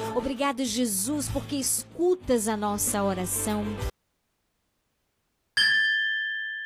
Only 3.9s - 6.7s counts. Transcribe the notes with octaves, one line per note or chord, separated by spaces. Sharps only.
G#6 A6 G7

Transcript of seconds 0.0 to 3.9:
Obrigado, Jesus, porque escutas a nossa oração.